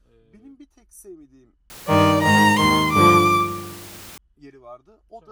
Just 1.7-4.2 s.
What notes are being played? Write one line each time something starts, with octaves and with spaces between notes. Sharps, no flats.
G2 D#3 D5
G#2 D#3 A#5
D#2 D#3 C6
G2 D3 F3 D6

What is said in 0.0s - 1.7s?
Ee, Benim bir tek sevmediğim